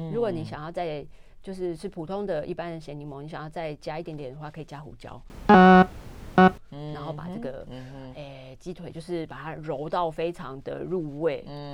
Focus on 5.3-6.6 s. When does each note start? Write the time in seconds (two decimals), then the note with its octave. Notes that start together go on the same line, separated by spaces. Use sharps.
5.49 G#3
5.54 F#3
6.38 F#3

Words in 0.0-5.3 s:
如果你想要再就是是普通的一般的咸柠檬，你想要再加一点点的话，可以加胡椒。